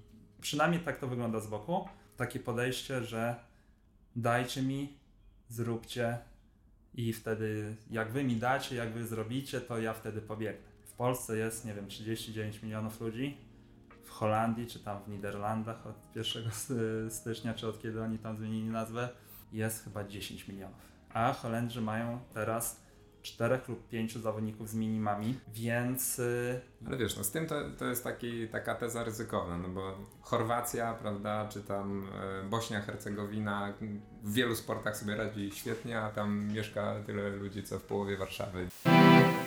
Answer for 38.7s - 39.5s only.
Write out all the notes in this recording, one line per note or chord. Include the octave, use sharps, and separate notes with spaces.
C3 E3 G3 B3